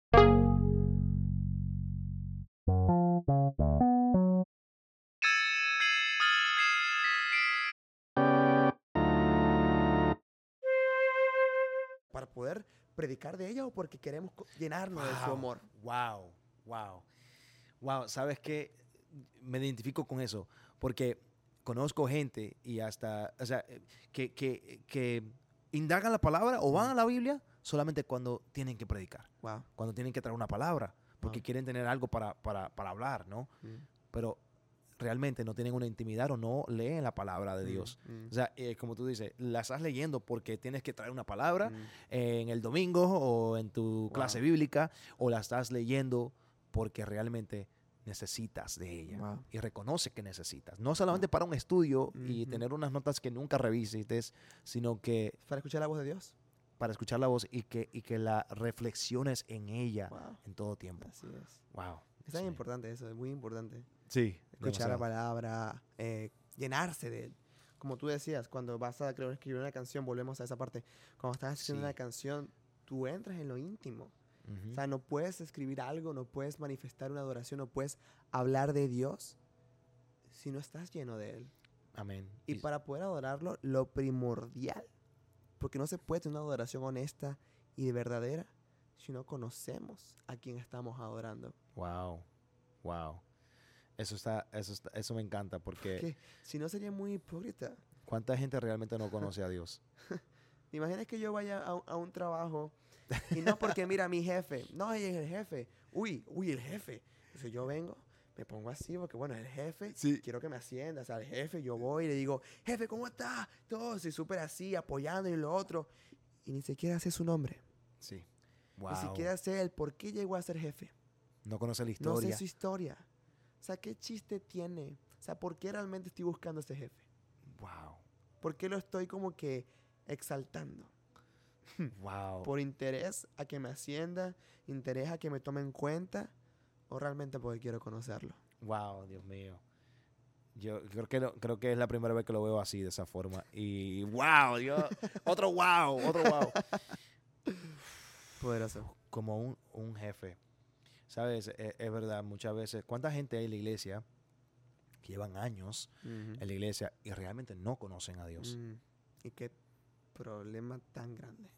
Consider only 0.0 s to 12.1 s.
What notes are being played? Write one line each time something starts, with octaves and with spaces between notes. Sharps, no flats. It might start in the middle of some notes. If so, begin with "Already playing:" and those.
F#1 A#3 G#4
F#2
F3
C#3
D2
B3
F#3
E6 G#6 A6 C#7 D#7 E7
G#6 C7 D#7 F#7
D#6 F6 A6 F#7
G#6 C7 E7
B6
C7 D7
C#3 B3 C#4 G4 D5 G5
D2 F#3 A3 D#4 F4 A#5
C5